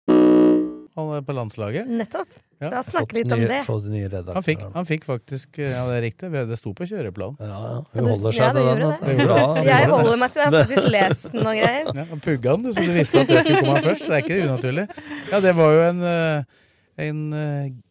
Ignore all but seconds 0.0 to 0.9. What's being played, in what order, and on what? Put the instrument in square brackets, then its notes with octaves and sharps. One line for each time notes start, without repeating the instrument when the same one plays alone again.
[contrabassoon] B1